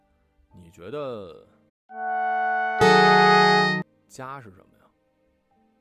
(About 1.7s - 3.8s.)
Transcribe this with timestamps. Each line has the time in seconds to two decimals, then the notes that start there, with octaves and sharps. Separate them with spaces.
1.92 A3 F#5
2.81 D#3 F#3 G#4 A4 D#5